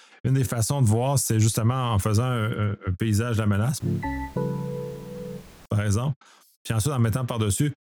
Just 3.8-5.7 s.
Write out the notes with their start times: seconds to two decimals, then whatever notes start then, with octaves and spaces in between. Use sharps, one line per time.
3.82 G#2 C#3 F3 A3
4.03 C2 C#4 A5 B6
4.36 C#3 F3 G3 A4 B4